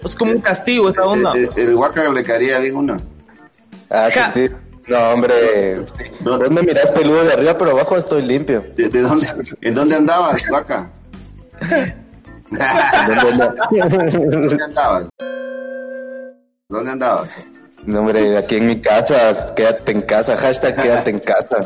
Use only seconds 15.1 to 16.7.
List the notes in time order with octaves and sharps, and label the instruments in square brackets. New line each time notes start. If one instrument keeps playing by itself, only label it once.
[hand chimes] B3 C#5 [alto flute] C5